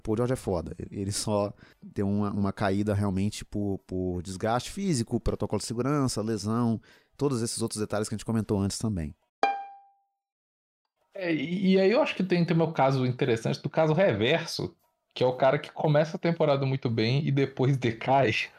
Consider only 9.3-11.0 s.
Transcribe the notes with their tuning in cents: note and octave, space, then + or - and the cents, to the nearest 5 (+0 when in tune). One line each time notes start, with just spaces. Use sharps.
G5 +25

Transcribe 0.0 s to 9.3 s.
O Paul George é foda. Ele só tem uma, uma caída realmente por, por desgaste físico, protocolo de segurança, lesão, todos esses outros detalhes que a gente comentou antes também.